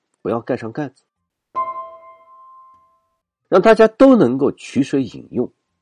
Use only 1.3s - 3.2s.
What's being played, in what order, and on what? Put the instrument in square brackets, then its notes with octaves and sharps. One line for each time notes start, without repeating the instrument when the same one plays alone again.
[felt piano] E5 C6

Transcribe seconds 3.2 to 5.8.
让大家都能够取水饮用，